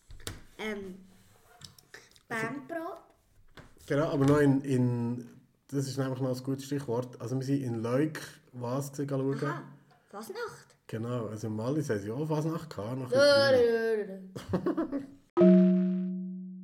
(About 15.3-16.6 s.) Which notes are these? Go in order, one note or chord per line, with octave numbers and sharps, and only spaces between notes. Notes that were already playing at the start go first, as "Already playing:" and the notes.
F#3 F4